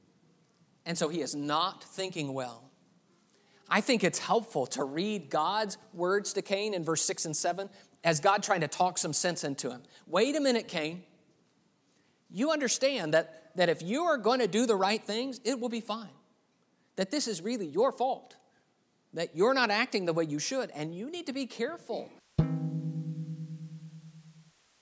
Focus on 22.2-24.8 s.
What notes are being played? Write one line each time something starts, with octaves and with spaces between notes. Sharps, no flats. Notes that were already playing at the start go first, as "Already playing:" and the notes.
D#3 E3 G3 C4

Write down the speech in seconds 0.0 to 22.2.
and so he is not thinking well. I think it's helpful to read God's words to Cain in verse 6 and 7 as God trying to talk some sense into him. Wait a minute, Cain. You understand that, that if you are going to do the right things, it will be fine. That this is really your fault. That you're not acting the way you should, and you need to be careful.